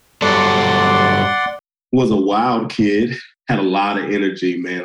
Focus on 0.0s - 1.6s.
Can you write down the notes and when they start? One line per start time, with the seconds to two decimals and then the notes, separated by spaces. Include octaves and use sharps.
0.22 G2 F#3 A4 D5 F#5 C6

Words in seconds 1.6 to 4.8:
was a wild kid. Had a lot of energy, man.